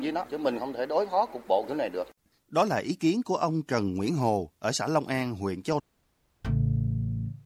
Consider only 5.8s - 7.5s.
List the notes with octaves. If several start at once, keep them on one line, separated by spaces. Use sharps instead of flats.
A1 C#3